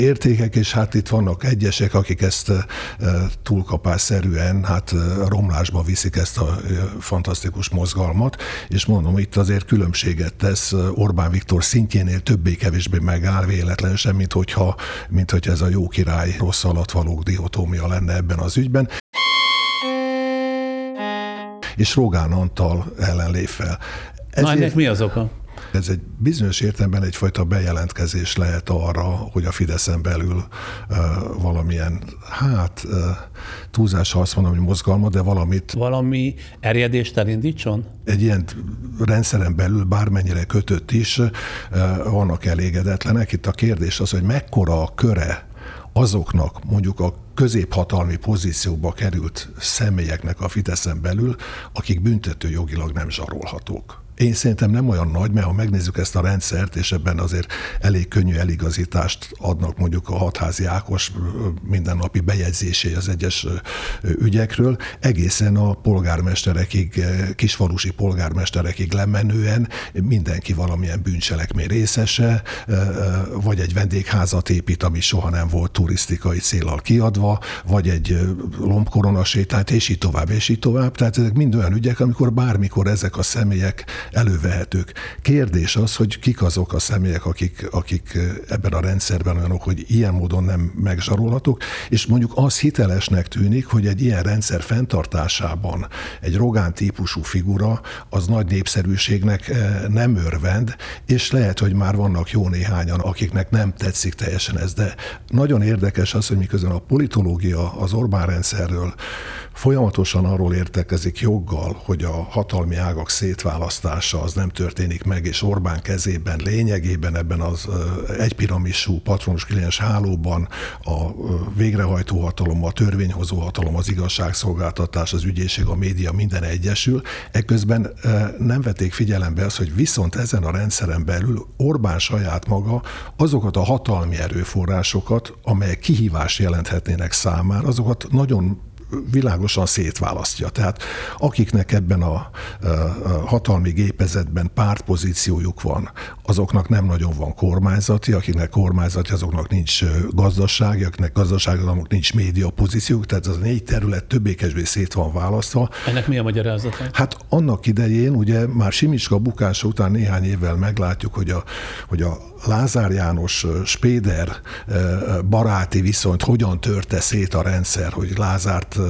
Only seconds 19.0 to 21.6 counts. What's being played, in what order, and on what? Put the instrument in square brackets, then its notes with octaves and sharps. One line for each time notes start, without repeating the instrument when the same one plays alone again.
[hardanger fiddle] C6 C#6
C4
G#3